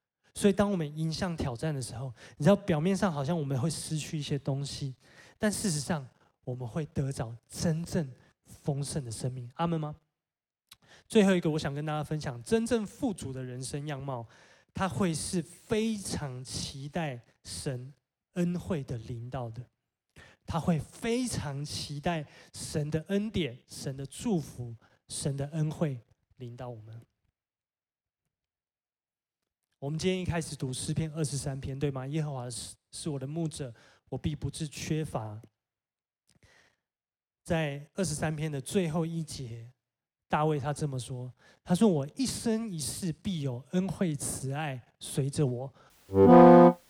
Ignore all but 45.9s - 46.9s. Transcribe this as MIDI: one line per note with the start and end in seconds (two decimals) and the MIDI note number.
46.11 46.25 43
46.25 46.67 53
46.25 46.67 59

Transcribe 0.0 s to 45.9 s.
所以，当我们迎向挑战的时候，你知道表面上好像我们会失去一些东西，但事实上我们会得着真正丰盛的生命。阿门吗？最后一个，我想跟大家分享，真正富足的人生样貌，他会是非常期待神恩惠的临到的，他会非常期待神的恩典、神的祝福、神的恩惠临到我们。我们今天一开始读诗篇二十三篇，对吗？耶和华是是我的牧者，我必不致缺乏。在二十三篇的最后一节。大卫他这么说：“他说我一生一世必有恩惠慈爱随着我，